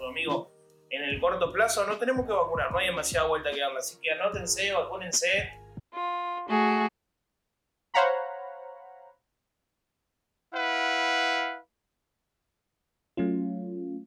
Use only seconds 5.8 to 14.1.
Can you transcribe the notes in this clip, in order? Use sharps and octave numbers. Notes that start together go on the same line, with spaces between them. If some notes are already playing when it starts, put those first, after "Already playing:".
F4
A3 F#4 G#4
C5 C#5 F5 F#5 A#5 B5
E4 B4 F5 F#5
F#3 A3 C#4 F4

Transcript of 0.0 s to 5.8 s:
sus amigos en el corto plazo, no tenemos que vacunar, no hay demasiada vuelta que darle. Así que anótense, vacúnense